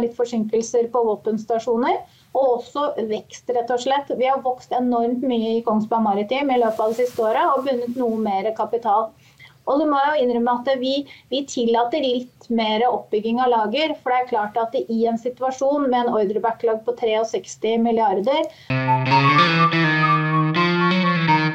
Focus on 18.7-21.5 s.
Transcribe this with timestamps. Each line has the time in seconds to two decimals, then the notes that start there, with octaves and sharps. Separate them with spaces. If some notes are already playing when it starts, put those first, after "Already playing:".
Already playing: C3
18.88 A5
19.06 C3
19.11 C#3 A#5
19.24 C#6
19.29 D3
19.35 D6
19.38 F3
19.47 E3
19.59 D6
19.73 E3
19.84 D#3
20.02 D#6
20.08 D6
20.32 C#6
20.56 F3 C6
20.81 C#6
20.91 F#3
21.03 F3 C#6
21.16 E3
21.28 D#3 A#5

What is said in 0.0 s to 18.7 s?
litt forsinkelser på våpenstasjoner. Og også vekst, rett og slett. Vi har vokst enormt mye i Kongsberg Maritim i løpet av det siste året og bundet noe mer kapital. Og så må jo innrømme at vi, vi, tillater litt mer oppbygging av lager. For det er klart at i en situasjon med en ordrebacklog på 63 milliarder,